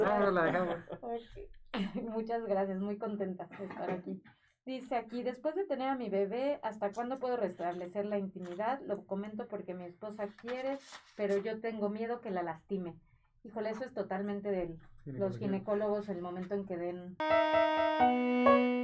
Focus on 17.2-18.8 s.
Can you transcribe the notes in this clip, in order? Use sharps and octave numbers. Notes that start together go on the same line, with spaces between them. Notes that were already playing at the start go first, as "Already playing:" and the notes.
Already playing: D#4
E5
E5
E5
B3 F#5
C#5